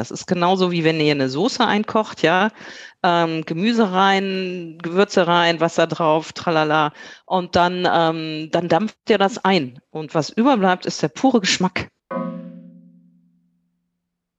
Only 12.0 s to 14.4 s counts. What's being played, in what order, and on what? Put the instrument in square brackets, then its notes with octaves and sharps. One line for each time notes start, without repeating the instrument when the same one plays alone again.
[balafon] F3 F#3 A3 B3 F4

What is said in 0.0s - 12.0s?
Das ist genauso wie wenn ihr eine Soße einkocht, ja ähm, Gemüse rein, Gewürze rein, Wasser drauf, tralala. Und dann, ähm, dann dampft ihr das ein. Und was überbleibt, ist der pure Geschmack.